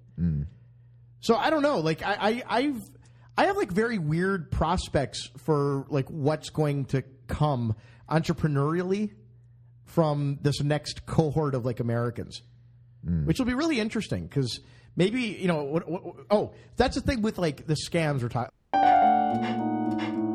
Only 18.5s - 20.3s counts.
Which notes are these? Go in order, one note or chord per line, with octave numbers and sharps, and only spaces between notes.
D4 G5
F#5
F5
A3 F#5
A#2
D#4
A2
A2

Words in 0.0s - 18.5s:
Hmm. So I don't know. Like I, I, I've, I have like very weird prospects for like what's going to come entrepreneurially from this next cohort of like Americans, which will be really interesting because maybe you know what, what, oh that's the thing with like the scams we're talking